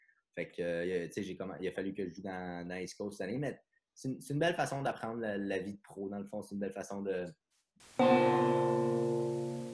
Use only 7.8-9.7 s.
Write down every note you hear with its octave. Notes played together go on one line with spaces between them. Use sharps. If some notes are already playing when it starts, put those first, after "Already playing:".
A#2 C#3 B3 C5 A5 C6